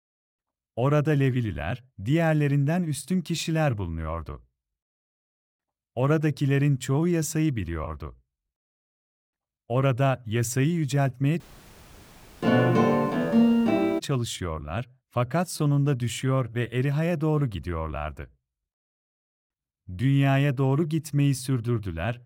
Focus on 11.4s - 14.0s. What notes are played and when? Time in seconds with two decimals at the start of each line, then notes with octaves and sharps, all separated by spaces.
12.42 B2 D3 F3
12.75 D3 G3 A#3 A4 C5
13.12 E2
13.32 A#3
13.66 G3 E4